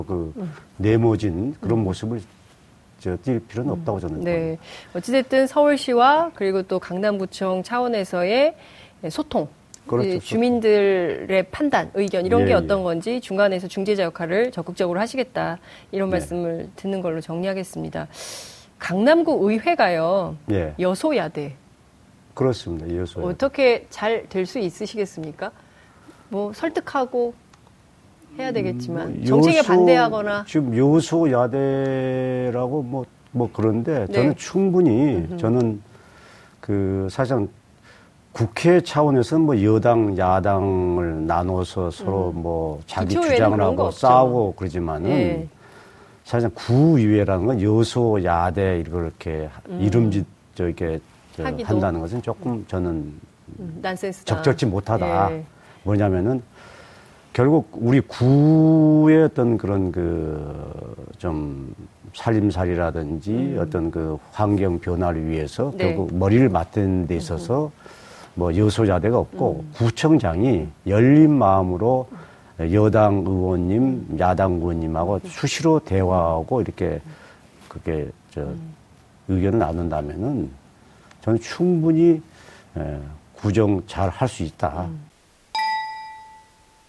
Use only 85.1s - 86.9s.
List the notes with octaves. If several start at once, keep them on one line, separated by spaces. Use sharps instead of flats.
A5 B6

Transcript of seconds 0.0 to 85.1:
그 음. 네모진 그런 음. 모습을 뛸 필요는 음. 없다고 저는. 네. 어찌됐든 서울시와 그리고 또 강남구청 차원에서의 소통. 그렇죠. 주민들의 판단, 의견 이런 예, 게 어떤 예. 건지 중간에서 중재자 역할을 적극적으로 하시겠다 이런 네. 말씀을 듣는 걸로 정리하겠습니다. 강남구 의회가요 예. 여소야대. 그렇습니다. 여소. 어떻게 잘될수 있으시겠습니까? 뭐 설득하고 해야 되겠지만 음, 정책에 반대하거나 지금 요소 야대라고 뭐뭐 뭐 그런데 네. 저는 충분히 음흠. 저는 그 사실상 국회 차원에서는 뭐 여당 야당을 나눠서 서로 음. 뭐 자기 주장을 하고 싸우고 그러지만은 네. 사실상 구의회라는 건 여소 야대 이렇게 음. 이름 짓저 이렇게 저 한다는 것은 조금 저는 음, 적절치 못하다. 예. 뭐냐면은 결국 우리 구의 어떤 그런 그좀 살림살이라든지 음. 어떤 그 환경 변화를 위해서 네. 결국 머리를 맞대는 데 있어서 음. 뭐 여소자대가 없고 음. 구청장이 열린 마음으로 여당 의원님, 야당 의원님하고 음. 수시로 대화하고 이렇게 그게 저 음. 의견을 나눈다면은 저는 충분히 구정 잘할수 있다. 음.